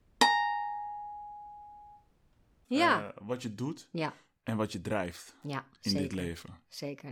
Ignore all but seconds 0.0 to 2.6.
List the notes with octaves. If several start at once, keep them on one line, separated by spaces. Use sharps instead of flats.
G#5 A#5